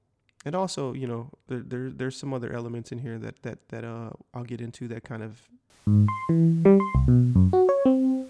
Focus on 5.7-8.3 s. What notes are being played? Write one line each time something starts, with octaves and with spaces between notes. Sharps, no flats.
G#2
C6
E3
G3
C6
C2
B2
F#2
F#4
C#5
C4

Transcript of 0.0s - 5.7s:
and also, you know, there, there there's some other elements in here that that that uh, I'll get into that kind of